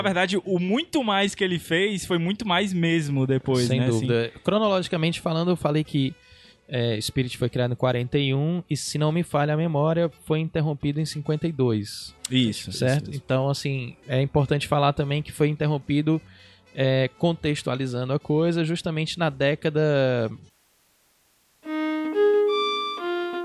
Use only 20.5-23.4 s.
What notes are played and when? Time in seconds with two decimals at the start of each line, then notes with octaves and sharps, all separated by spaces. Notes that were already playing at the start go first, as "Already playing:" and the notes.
21.65 D#4
22.14 G#4
22.49 D6
22.99 F4